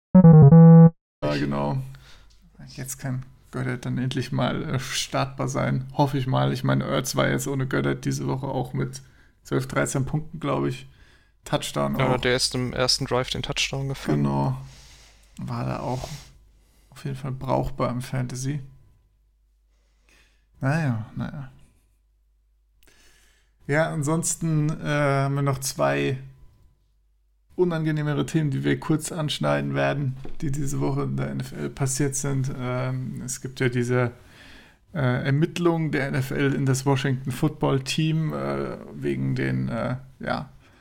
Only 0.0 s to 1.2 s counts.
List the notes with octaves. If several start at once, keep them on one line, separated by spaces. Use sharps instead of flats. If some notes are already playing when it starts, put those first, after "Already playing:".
F#3
E3
D#3
C#3
E3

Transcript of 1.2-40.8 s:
Ja, genau. Jetzt kann Göttert dann endlich mal äh, startbar sein. Hoffe ich mal. Ich meine, Erz war jetzt ohne Göttert diese Woche auch mit 12, 13 Punkten, glaube ich. Touchdown Ja, auch. der ist im ersten Drive den Touchdown gefangen. Genau. War da auch auf jeden Fall brauchbar im Fantasy. Naja, naja. Ja, ansonsten äh, haben wir noch zwei unangenehmere Themen, die wir kurz anschneiden werden, die diese Woche in der NFL passiert sind. Ähm, es gibt ja diese äh, Ermittlungen der NFL in das Washington Football Team äh, wegen den äh, ja,